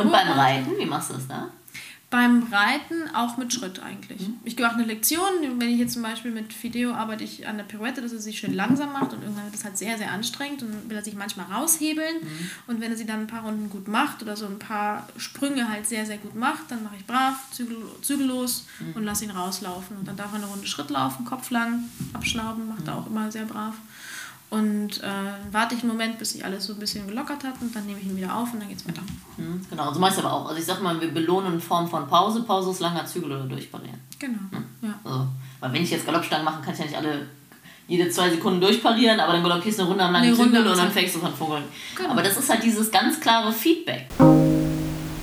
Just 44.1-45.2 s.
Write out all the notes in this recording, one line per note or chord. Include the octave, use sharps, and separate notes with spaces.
D#3 C4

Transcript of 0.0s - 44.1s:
Und beim Reiten, wie machst du das da? Beim Reiten auch mit Schritt eigentlich. Mhm. Ich gebe auch eine Lektion. Wenn ich jetzt zum Beispiel mit Fideo arbeite ich an der Pirouette, dass er sich schön langsam macht und irgendwann wird das halt sehr, sehr anstrengend und will er sich manchmal raushebeln. Mhm. Und wenn er sie dann ein paar Runden gut macht oder so ein paar Sprünge halt sehr, sehr gut macht, dann mache ich brav, zügel, zügellos mhm. und lasse ihn rauslaufen. Und dann darf er eine Runde Schritt laufen, Kopf lang, abschnauben, macht er mhm. auch immer sehr brav. Und äh, warte ich einen Moment, bis sich alles so ein bisschen gelockert hat und dann nehme ich ihn wieder auf und dann geht es weiter. Mhm, genau, so meinst du aber auch. Also ich sag mal, wir belohnen in Form von Pause. Pause ist langer Zügel oder durchparieren. Genau. Mhm. Ja. Also, weil wenn ich jetzt Galoppstangen mache, kann ich ja nicht alle jede zwei Sekunden durchparieren, aber dann galoppierst du eine Runde am langen Zügel und dann fängst du von Vogeln. Genau. Aber das ist halt dieses ganz klare Feedback.